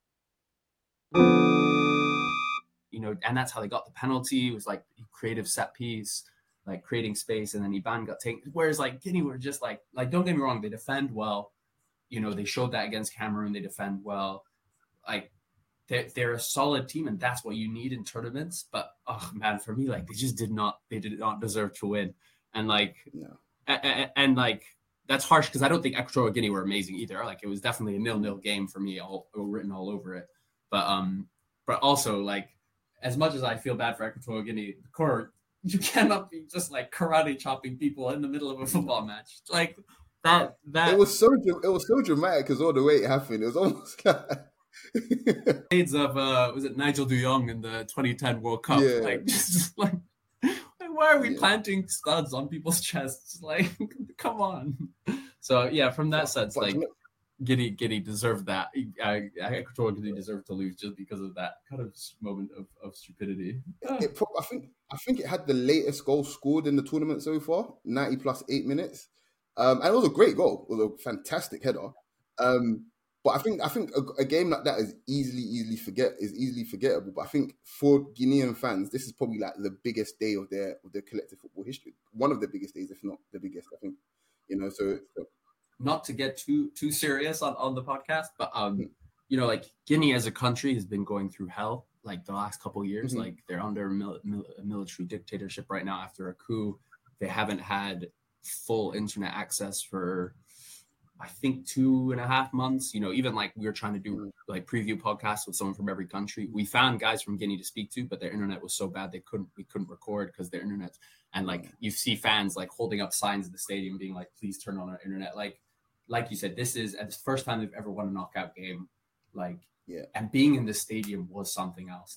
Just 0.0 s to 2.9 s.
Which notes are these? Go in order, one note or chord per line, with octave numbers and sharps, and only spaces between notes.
D3 F3 B3 D6 D#6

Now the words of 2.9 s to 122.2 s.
You know, and that's how they got the penalty. It was like creative set piece, like creating space, and then Iban got taken. Whereas like Guinea were just like like don't get me wrong, they defend well. You know, they showed that against Cameroon. They defend well. Like they're, they're a solid team, and that's what you need in tournaments. But oh man, for me, like they just did not they did not deserve to win. And like no. and, and, and like that's harsh because I don't think Equatorial Guinea were amazing either. Like it was definitely a nil-nil game for me, all written all over it. But um, but also like as much as I feel bad for Equatorial Guinea, the core you cannot be just like karate chopping people in the middle of a football match. Like that that it was so it was so dramatic because all the way it happened, it was almost like Shades of uh was it Nigel De Jong in the 2010 World Cup? Yeah. Like just like why are we yeah. planting studs on people's chests? Like, come on. So yeah, from that sense, like Giddy Giddy deserved that. I, Equatorial Guinea deserved to lose just because of that kind of moment of, of stupidity. It, it, I think I think it had the latest goal scored in the tournament so far, 90 plus eight minutes. Um, and it was a great goal. It was a fantastic header. Um, but I think I think a, a, game like that is easily easily forget is easily forgettable. But I think for Guinean fans, this is probably like the biggest day of their of their collective football history. One of the biggest days, if not the biggest. I think you know. So, so. not to get too too serious on on the podcast, but um, mm-hmm. you know, like Guinea as a country has been going through hell like the last couple years. Mm-hmm. Like they're under mil- mil- military dictatorship right now after a coup. They haven't had full internet access for I think two and a half months. You know, even like we were trying to do mm. like preview podcasts with someone from every country. We found guys from Guinea to speak to, but their internet was so bad they couldn't we couldn't record because their internet. And like you see fans like holding up signs in the stadium, being like, "Please turn on our internet." Like, like you said, this is the first time they've ever won a knockout game. Like, yeah, and being in the stadium was something else.